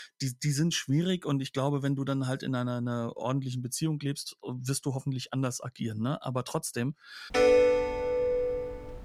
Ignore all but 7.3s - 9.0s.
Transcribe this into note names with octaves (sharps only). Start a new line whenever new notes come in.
B3 D4 A4 B4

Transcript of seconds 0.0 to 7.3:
die, die sind schwierig und ich glaube, wenn du dann halt in einer, einer ordentlichen Beziehung lebst, wirst du hoffentlich anders agieren. Ne? Aber trotzdem,